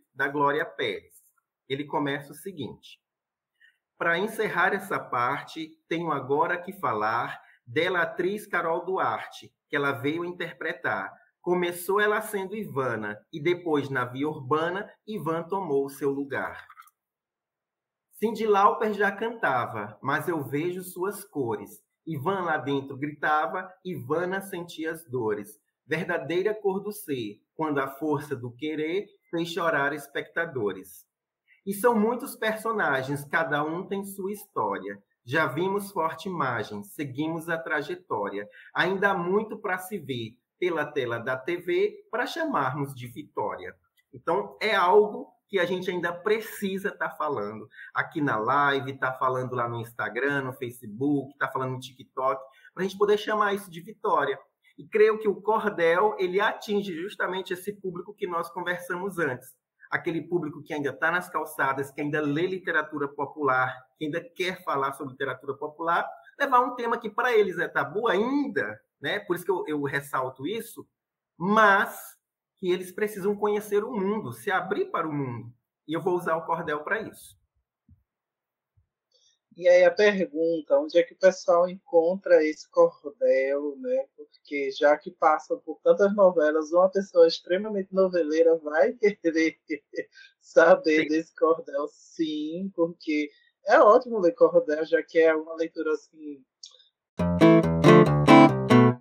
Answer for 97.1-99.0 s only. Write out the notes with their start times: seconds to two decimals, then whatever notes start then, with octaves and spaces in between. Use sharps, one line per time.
97.19 F2
97.41 E3 A3 E4
97.63 E2
97.84 D3 F3 A3
98.06 D2
98.28 D3 A3 C4 E4
98.49 C2
98.70 B2 A3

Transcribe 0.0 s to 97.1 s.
da Glória Pérez. Ele começa o seguinte: Para encerrar essa parte, tenho agora que falar dela atriz Carol Duarte, que ela veio interpretar. Começou ela sendo Ivana, e depois, na via urbana, Ivan tomou seu lugar. Cindy Lauper já cantava, mas eu vejo suas cores. Ivan lá dentro gritava, Ivana sentia as dores. Verdadeira cor do ser, quando a força do querer fez chorar espectadores. E são muitos personagens, cada um tem sua história. Já vimos forte imagem, seguimos a trajetória. Ainda há muito para se ver pela tela da TV para chamarmos de vitória. Então, é algo que a gente ainda precisa estar tá falando aqui na live, está falando lá no Instagram, no Facebook, está falando no TikTok, para a gente poder chamar isso de vitória. E creio que o cordel ele atinge justamente esse público que nós conversamos antes aquele público que ainda está nas calçadas, que ainda lê literatura popular, que ainda quer falar sobre literatura popular, levar um tema que para eles é tabu ainda, né? Por isso que eu, eu ressalto isso, mas que eles precisam conhecer o mundo, se abrir para o mundo. E eu vou usar o cordel para isso. E aí a pergunta, onde é que o pessoal encontra esse cordel, né? Porque já que passam por tantas novelas, uma pessoa extremamente noveleira vai querer saber sim. desse cordel, sim, porque é ótimo ler cordel, já que é uma leitura assim